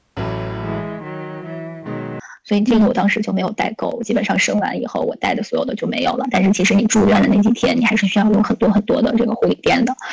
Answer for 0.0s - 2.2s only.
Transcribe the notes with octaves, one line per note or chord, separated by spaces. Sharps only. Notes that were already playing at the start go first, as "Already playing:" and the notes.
A1 A2 E3 F#3
E3 G#3
D#3 F#3
E3
B2 D#3 F#3 G#3 D#4